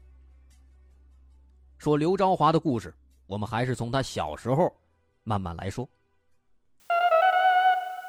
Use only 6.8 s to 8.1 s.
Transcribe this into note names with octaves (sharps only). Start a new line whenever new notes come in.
F5
F5
E5
F#5
F#5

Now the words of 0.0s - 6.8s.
说刘昭华的故事，我们还是从他小时候。慢慢来说。